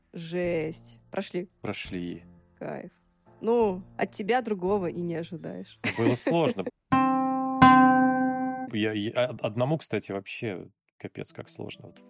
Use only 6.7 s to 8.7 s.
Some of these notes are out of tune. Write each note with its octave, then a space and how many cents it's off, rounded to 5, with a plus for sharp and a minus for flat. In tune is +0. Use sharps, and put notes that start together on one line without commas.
C4 +10
C4 -25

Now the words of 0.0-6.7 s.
Жесть. Прошли? Прошли. Кайф. Ну, от тебя другого и не ожидаешь. Было сложно.